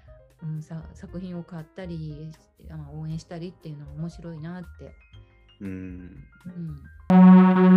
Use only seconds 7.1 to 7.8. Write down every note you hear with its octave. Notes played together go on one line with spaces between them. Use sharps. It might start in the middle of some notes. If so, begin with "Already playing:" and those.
Already playing: F#3
F#3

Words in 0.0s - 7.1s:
うん、さ作品を買ったりあ応援したりっていうのは面白いなって、うん。うん、